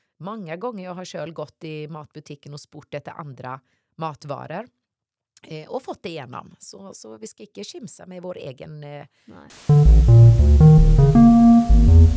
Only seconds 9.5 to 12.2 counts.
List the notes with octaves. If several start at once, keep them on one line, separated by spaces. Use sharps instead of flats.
D3
A1
A#2
D2
D#3
D#1
C#3
A#3
G#1
E2